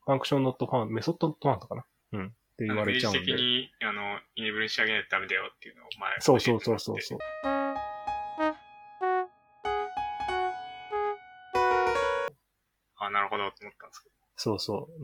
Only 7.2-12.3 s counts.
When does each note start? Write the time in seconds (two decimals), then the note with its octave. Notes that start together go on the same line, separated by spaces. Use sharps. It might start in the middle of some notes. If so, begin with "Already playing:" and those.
Already playing: D#5
7.44 C#4 D#5
7.76 G#5
8.07 G#5
8.39 D#4
9.02 F#4
9.65 G#4 F#5
9.97 G#5
10.20 G#5
10.28 F#4 F#5
10.92 G#4
11.54 F#4 B4
11.71 A#4
11.87 A#4
11.95 C#5
12.02 B4